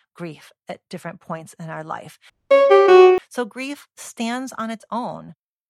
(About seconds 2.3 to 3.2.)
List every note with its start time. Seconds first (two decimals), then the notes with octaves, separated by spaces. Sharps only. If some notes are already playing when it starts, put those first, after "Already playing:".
2.51 C#5
2.71 G4
2.88 F#4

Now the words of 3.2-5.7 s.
So grief stands on its own.